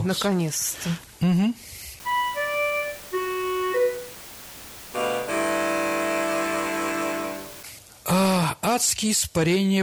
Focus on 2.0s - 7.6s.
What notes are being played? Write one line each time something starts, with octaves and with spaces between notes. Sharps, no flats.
B5
D5
F#4
B4
D2 B2 G3 F5
G2 D3 A3 E4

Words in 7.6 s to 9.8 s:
А, адские испарения